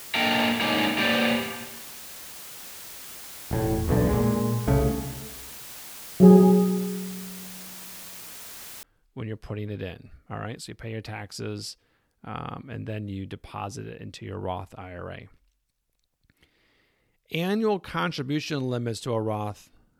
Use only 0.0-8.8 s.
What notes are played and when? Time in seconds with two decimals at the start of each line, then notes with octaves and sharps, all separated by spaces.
0.15 A#3 D4 A4 A#4 D#5 G5
0.61 D3 G#3 A#3 C#4 D#4
0.98 A#3 G4 B4 C5 D5
3.51 E1 A2
3.88 D#1 B1 E2 D3
4.09 A#2 G#3
4.67 C2 C#3 A3
6.20 F#3 G#4